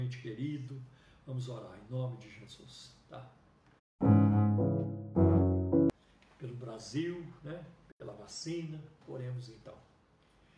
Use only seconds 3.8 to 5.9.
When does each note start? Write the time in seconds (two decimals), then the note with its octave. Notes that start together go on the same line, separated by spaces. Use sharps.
4.02 G#2 C#3 E3 C#4 E4 B4
4.58 C#3 E3 C#4 E4 B4
5.16 F#2 C#3 E3 C#4 E4 B4
5.72 C#3 E3 C#4 E4 B4